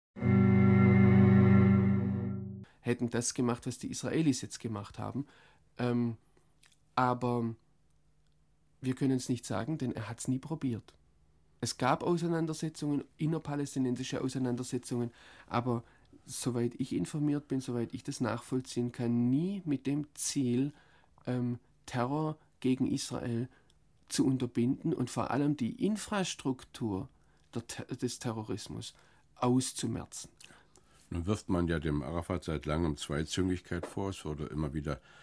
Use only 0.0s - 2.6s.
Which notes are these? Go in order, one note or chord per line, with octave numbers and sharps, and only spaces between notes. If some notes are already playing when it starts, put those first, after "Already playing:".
G2 B2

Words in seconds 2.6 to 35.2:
hätten das gemacht, was die Israelis jetzt gemacht haben. Ähm, aber wir können es nicht sagen, denn er hat es nie probiert. Es gab Auseinandersetzungen, innerpalästinensische Auseinandersetzungen, aber soweit ich informiert bin, soweit ich das nachvollziehen kann, nie mit dem Ziel, ähm, Terror gegen Israel zu unterbinden und vor allem die Infrastruktur des Terrorismus auszumerzen. Nun wirft man ja dem Arafat seit langem Zweizüngigkeit vor. Es wurde immer wieder